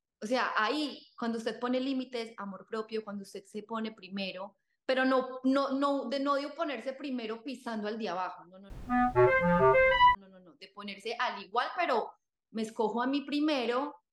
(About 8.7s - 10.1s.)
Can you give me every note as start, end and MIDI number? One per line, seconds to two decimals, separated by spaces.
8.88 9.05 59
9.15 9.26 47
9.27 9.37 72
9.42 9.59 53
9.60 9.71 48
9.74 9.91 72
9.91 10.07 83